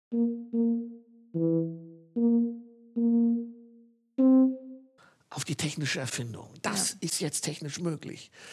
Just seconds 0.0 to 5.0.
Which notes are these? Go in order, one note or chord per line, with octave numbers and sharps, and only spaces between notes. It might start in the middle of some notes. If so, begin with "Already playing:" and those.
A#3
A#3
E3
A#3
A#3
C4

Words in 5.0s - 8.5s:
auf die technische Erfindung. Das ja. ist jetzt technisch möglich.